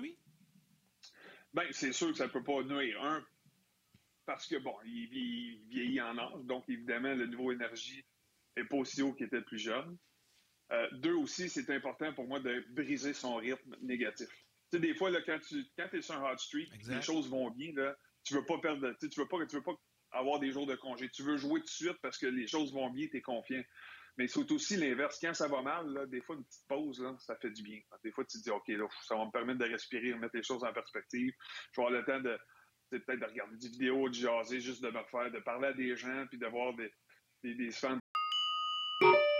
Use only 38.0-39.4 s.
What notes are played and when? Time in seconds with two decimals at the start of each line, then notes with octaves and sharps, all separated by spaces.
38.15 D#6
38.32 F#7
39.01 F#4 G#4 A#5 D7
39.13 D5